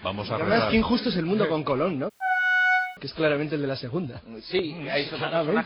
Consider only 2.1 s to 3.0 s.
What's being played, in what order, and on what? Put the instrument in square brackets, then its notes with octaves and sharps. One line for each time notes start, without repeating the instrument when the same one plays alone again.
[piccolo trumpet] F#5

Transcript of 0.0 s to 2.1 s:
Vamos, a Además, qué injusto es el mundo con Colón, ¿no?